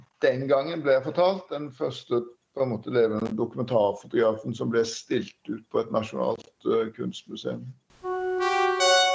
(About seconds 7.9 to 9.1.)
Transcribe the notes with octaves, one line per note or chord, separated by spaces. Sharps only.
F#4
F#4 G4
C#5 F#5